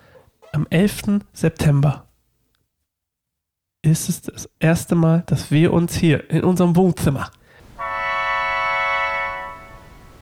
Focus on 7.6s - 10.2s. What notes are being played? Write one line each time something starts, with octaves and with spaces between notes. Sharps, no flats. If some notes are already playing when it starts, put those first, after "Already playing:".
C#5 E5 F#5 A5 B5 C#6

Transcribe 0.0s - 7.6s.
Am 11. September ist es das erste Mal, dass wir uns hier in unserem Wohnzimmer,